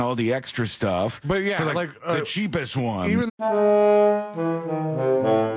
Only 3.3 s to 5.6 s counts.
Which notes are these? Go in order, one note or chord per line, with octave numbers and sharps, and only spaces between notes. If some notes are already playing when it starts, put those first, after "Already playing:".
A3
G#3
E3
D#3
C3
A2